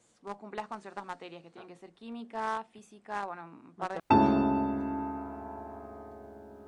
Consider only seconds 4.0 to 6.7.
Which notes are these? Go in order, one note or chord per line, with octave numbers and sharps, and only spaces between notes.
D2 C#3 G#3 C#4 E4 A5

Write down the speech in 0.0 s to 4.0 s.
vos cumplas con ciertas materias que tienen que ser química, física, bueno, un par de